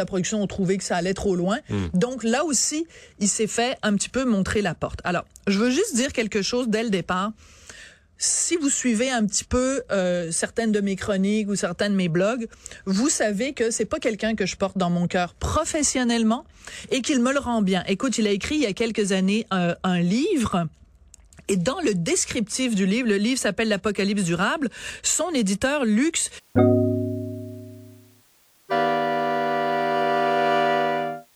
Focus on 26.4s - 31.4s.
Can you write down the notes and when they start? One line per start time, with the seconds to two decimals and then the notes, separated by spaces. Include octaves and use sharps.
26.55 G#2 B3 C#4 F#4 D#5
28.71 D#3 B3 G4 B4 D5 F5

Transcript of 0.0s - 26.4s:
production ont trouvé que ça allait trop loin. Donc là aussi, il s'est fait un petit peu montrer la porte. Alors, je veux juste dire quelque chose dès le départ si vous suivez un petit peu euh, certaines de mes chroniques ou certains de mes blogs, vous savez que c'est pas quelqu'un que je porte dans mon cœur professionnellement et qu'il me le rend bien. Écoute, il a écrit il y a quelques années euh, un livre et dans le descriptif du livre, le livre s'appelle L'Apocalypse durable, son éditeur Lux